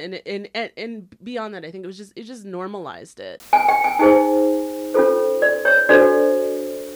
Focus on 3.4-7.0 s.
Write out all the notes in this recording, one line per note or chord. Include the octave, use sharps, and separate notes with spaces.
G#5
G5
G#5
D#4 G#4 C5 G#5
C#4 F4 A4 C5
D5
C#5
D4 F#4 A4 C5 D5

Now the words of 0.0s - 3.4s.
And and and and beyond that, I think it was just it just normalized it.